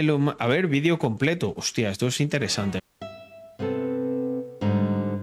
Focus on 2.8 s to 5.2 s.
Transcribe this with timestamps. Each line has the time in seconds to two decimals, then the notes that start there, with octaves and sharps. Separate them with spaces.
3.01 E5
3.59 C3 B3 C4 A4
4.61 G#2 D3 G3 D#4